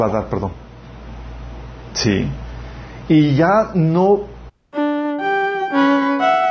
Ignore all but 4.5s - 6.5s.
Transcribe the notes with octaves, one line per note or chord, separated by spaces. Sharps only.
D4
G4 G5
C#4 B4
E5 F#5